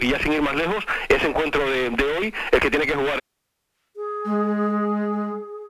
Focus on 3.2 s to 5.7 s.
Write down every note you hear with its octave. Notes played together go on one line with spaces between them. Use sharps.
G#4
G#3